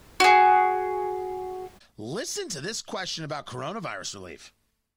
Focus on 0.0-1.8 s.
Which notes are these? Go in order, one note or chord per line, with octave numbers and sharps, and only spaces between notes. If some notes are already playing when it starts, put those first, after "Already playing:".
F#4 G#4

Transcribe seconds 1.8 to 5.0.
Listen to this question about coronavirus relief.